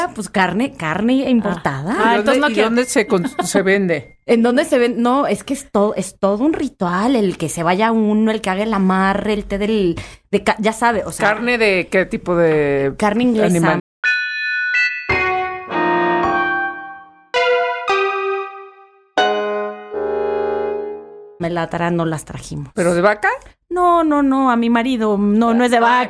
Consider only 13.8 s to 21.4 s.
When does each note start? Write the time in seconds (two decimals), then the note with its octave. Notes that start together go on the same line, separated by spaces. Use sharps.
14.04 F#6 A6 D#7
14.74 B6 E7
15.09 F#4 C7 D#7
15.68 F#2 A2 F3 A#3 D#4
16.23 G5 C#6
17.34 B4 F5
17.88 G4 D#6
19.18 G#3 F#5
19.93 D#2 G#4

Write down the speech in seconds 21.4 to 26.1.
me la no las trajimos. ¿Pero de vaca? No, no, no, a mi marido no, no es de Ah, vaca.